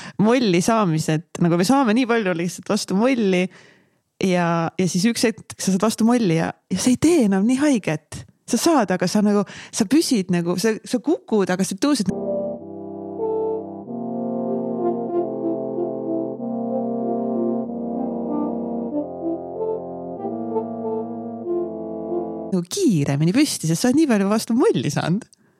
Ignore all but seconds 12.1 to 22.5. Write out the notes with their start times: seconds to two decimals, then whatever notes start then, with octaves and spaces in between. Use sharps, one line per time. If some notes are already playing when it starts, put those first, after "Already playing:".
Already playing: E2 C3 G3 A#3
12.24 D5
12.56 G2 E3 G3
13.19 A4
13.83 C3 F3 A#3
14.46 G4
14.78 F4
15.09 C3 E3 A3 F4
15.41 E4
15.73 F4
16.05 E4
16.37 C3 G3 A#3
16.68 C4
17.00 F4
17.32 F4
17.64 F2 E3 G3 A#3
17.95 C4
18.27 D4
18.90 F2 C3 F3 D4
19.22 E4
19.54 A4
20.17 A2 E3 A#3 G4
20.49 A4
20.80 A4
21.44 F2 E3 A3 F4
22.07 F4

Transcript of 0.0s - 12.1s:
molli saamised, nagu me saame nii palju lihtsalt vastu molli. ja, ja siis üks hetk sa saad vastu molli ja, ja see ei tee enam nii haiget sa saad, aga sa nagu, sa püsid nagu, sa, sa kukud, aga sa tõused